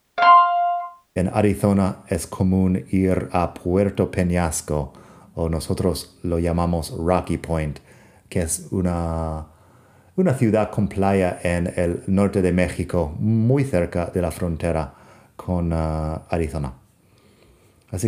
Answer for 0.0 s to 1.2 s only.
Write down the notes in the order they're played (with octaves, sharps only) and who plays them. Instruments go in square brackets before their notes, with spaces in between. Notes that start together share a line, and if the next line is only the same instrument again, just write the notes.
[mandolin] F5 C6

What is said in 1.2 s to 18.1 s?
en Arizona es común ir a Puerto Peñasco o nosotros lo llamamos Rocky Point, que es una una ciudad con playa en el norte de México, muy cerca de la frontera con uh, Arizona. Así